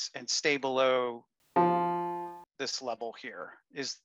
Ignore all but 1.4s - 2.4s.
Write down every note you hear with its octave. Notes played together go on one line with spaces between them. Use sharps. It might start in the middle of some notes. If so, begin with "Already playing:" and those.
F3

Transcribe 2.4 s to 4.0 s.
this level here is,